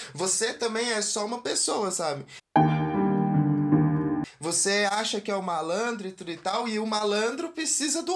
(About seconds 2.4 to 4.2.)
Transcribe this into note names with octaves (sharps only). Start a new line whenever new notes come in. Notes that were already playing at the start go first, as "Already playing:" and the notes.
D#2 G5
G3
D3
D#2